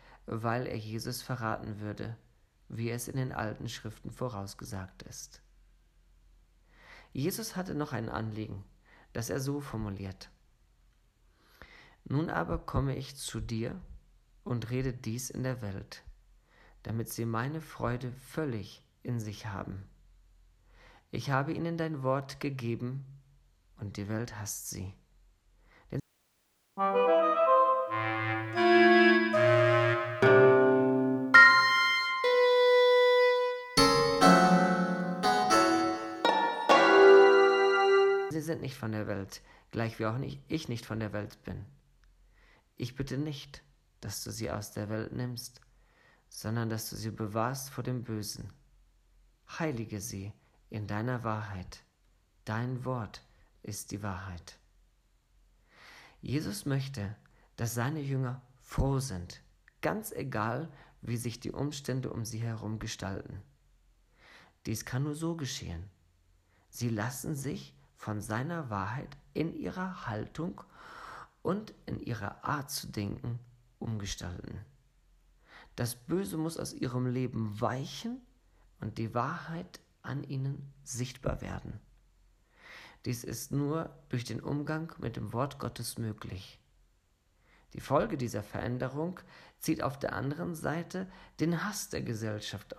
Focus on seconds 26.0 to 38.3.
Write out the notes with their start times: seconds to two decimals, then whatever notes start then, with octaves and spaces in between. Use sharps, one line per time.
26.78 G3
26.94 B4
27.07 E4
27.21 D#5
27.35 E5
27.47 C5
27.90 A2
28.55 A3 E4 F4 G#6
29.34 A#2 D#5
30.22 C3 D4
31.34 C6 F6 A#6
32.24 B4
33.77 C#4 A4 A#4 C6 C#6 D#6
34.21 F3 F#3 A3 C#4 E5
35.23 G#3 B3
35.50 E4 F#4 A4 C#5
36.25 A#4 A5
36.69 E3 B3 G4 C#5 F6 B6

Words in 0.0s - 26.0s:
weil er Jesus verraten würde, wie es in den alten Schriften vorausgesagt ist. Jesus hatte noch ein Anliegen, das er so formuliert. Nun aber komme ich zu dir und rede dies in der Welt, damit sie meine Freude völlig in sich haben. Ich habe ihnen dein Wort gegeben, und die Welt hasst sie. Denn